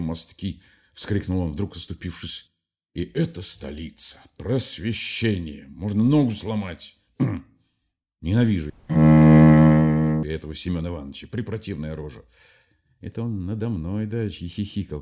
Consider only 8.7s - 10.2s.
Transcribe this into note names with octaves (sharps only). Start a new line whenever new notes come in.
D#2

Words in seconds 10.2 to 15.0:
я этого Семена Ивановича, припротивная рожа. Это он надо мной, да, хихикал,